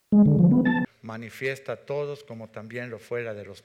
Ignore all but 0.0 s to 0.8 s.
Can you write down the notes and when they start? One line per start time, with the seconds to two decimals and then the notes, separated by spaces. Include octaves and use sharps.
0.12 G#3
0.26 D3
0.39 F3
0.51 B3
0.65 A5